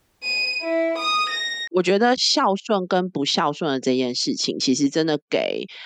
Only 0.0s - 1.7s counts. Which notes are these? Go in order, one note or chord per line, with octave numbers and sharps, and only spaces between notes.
D#7
E4
D#6
A#6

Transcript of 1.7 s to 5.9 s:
我觉得孝顺跟不孝顺的这件事情，其实真的给